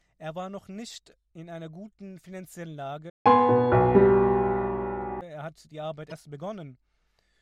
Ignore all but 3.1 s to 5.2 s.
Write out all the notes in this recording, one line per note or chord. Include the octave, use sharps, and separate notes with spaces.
B3 G#5 C6
B2
B1
G3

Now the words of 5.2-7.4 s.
Er hat die Arbeit erst begonnen.